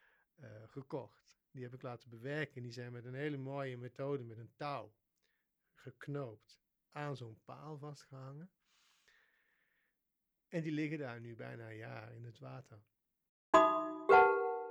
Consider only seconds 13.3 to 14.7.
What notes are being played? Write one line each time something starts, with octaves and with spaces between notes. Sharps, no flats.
D#4 F#4 E5 B5 D6 D#6
G4 A#4 B4 F#5 A5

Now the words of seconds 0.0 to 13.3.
eh, gekocht. Die heb ik laten bewerken. En die zijn met een hele mooie methode, met een touw, geknoopt, aan zo'n paal vastgehangen. En die liggen daar nu bijna een jaar in het water.